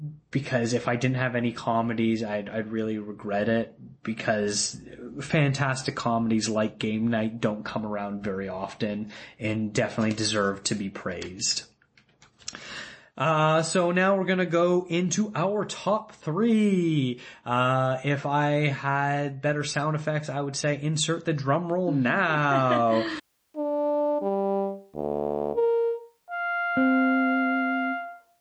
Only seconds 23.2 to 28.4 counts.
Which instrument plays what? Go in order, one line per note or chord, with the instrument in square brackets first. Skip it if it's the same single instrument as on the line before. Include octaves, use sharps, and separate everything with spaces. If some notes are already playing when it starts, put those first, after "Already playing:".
[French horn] D4
G3
D2
A#4
[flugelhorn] F5
[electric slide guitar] C4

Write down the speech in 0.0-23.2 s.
because if I didn't have any comedies, I'd, I'd really regret it because fantastic comedies like Game Night don't come around very often and definitely deserve to be praised. Uh, so now we're gonna go into our top three. Uh, if I had better sound effects, I would say insert the drum roll now.